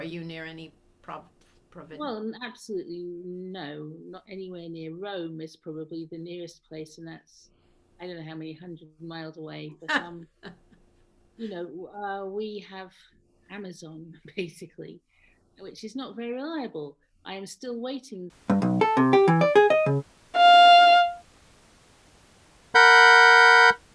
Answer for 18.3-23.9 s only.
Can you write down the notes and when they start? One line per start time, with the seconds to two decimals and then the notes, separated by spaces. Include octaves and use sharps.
18.50 G2
18.62 B1
18.81 A4
18.97 C3
19.13 G4
19.28 E3
19.41 D5
19.56 G#4
19.70 D#5
19.86 C#3
20.36 F5
22.75 A#4 F#5 B5 G6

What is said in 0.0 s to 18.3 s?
you near any prov- province? Well, absolutely no, not anywhere near Rome is probably the nearest place, and that's I don't know how many hundred miles away. But um, you know, uh, we have Amazon basically, which is not very reliable. I am still waiting